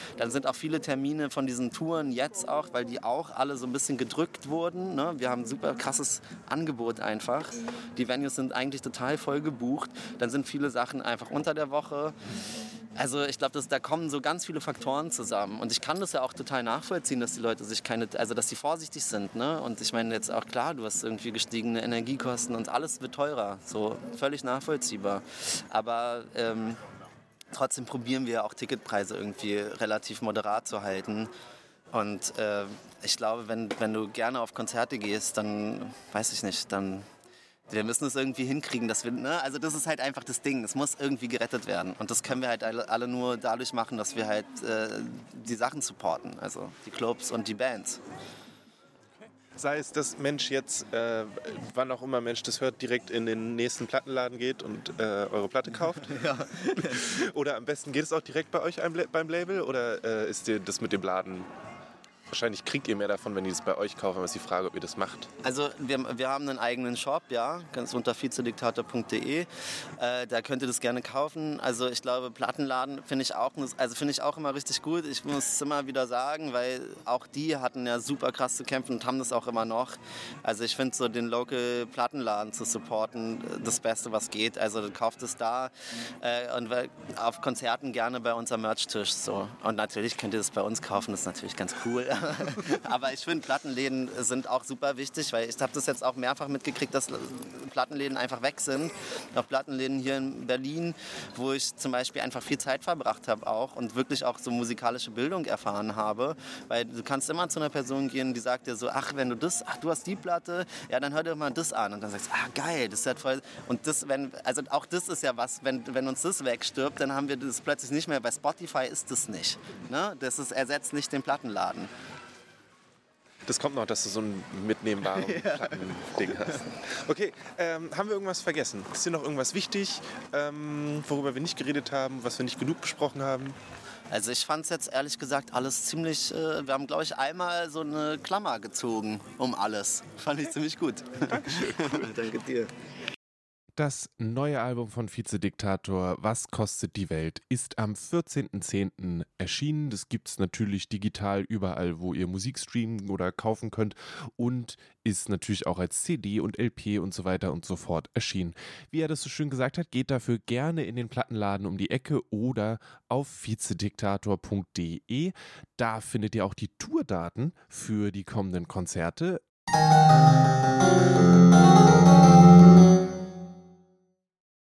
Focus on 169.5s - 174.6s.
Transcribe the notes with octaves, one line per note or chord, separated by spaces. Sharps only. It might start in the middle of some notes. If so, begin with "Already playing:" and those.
A#5
D#3 G#5
D#3 F#5
C3 D#5
C3
C3
C3
F#3 F4
C3
F2
F2
D#3 F4
F#4
F2
G#4
F2 A#4
D#3 C#4
F2 C4
F2
F#2
F#3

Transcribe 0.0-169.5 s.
dann sind auch viele Termine von diesen Touren jetzt auch weil die auch alle so ein bisschen gedrückt wurden. Ne? Wir haben ein super krasses Angebot einfach. Die Venues sind eigentlich total voll gebucht. Dann sind viele Sachen einfach unter der Woche. Also ich glaube, da kommen so ganz viele Faktoren zusammen. Und ich kann das ja auch total nachvollziehen, dass die Leute sich keine, also dass sie vorsichtig sind. Ne? Und ich meine jetzt auch klar, du hast irgendwie gestiegene Energiekosten und alles wird teurer. So völlig nachvollziehbar. Aber ähm, trotzdem probieren wir auch Ticketpreise irgendwie relativ moderat zu halten. Und äh, ich glaube, wenn, wenn du gerne auf Konzerte gehst, dann weiß ich nicht, dann wir müssen es irgendwie hinkriegen, dass wir, ne? also das ist halt einfach das Ding, es muss irgendwie gerettet werden und das können wir halt alle, nur dadurch machen, dass wir halt äh, die Sachen supporten, also die Clubs und die Bands. Sei es, dass Mensch jetzt, äh, wann auch immer Mensch das hört, direkt in den nächsten Plattenladen geht und äh, eure Platte kauft. ja. oder am besten geht es auch direkt bei euch beim Label oder äh, ist dir das mit dem Laden Wahrscheinlich kriegt ihr mehr davon, wenn die es bei euch kaufen, aber ist die Frage, ob ihr das macht. Also wir, wir haben einen eigenen Shop, ja, ganz unter vizediktator.de. Äh, da könnt ihr das gerne kaufen. Also ich glaube, Plattenladen finde ich auch, also finde ich auch immer richtig gut. Ich muss es immer wieder sagen, weil auch die hatten ja super krass zu kämpfen und haben das auch immer noch. Also ich finde so den Local Plattenladen zu supporten das Beste, was geht. Also kauft es da äh, und auf Konzerten gerne bei uns am Merch-Tisch so. Und natürlich könnt ihr das bei uns kaufen, das ist natürlich ganz cool. Aber ich finde, Plattenläden sind auch super wichtig, weil ich habe das jetzt auch mehrfach mitgekriegt, dass Plattenläden einfach weg sind. Auch Plattenläden hier in Berlin, wo ich zum Beispiel einfach viel Zeit verbracht habe auch und wirklich auch so musikalische Bildung erfahren habe. Weil du kannst immer zu einer Person gehen, die sagt dir so, ach, wenn du das, ach, du hast die Platte, ja, dann hör dir mal das an. Und dann sagst du, ah, geil, das ist ja voll. Und das, wenn, also auch das ist ja was, wenn, wenn uns das wegstirbt, dann haben wir das plötzlich nicht mehr. Bei Spotify ist das nicht. Ne? Das ist, ersetzt nicht den Plattenladen. Das kommt noch, dass du so ein mitnehmbares ja. Ding hast. Okay, ähm, haben wir irgendwas vergessen? Ist dir noch irgendwas wichtig, ähm, worüber wir nicht geredet haben, was wir nicht genug besprochen haben? Also ich fand es jetzt ehrlich gesagt alles ziemlich, äh, wir haben glaube ich einmal so eine Klammer gezogen um alles. Fand ich ziemlich gut. Dankeschön. Danke dir. Das neue Album von Vizediktator Was kostet die Welt ist am 14.10. erschienen. Das gibt es natürlich digital überall, wo ihr Musik streamen oder kaufen könnt und ist natürlich auch als CD und LP und so weiter und so fort erschienen. Wie er das so schön gesagt hat, geht dafür gerne in den Plattenladen um die Ecke oder auf vizediktator.de. Da findet ihr auch die Tourdaten für die kommenden Konzerte.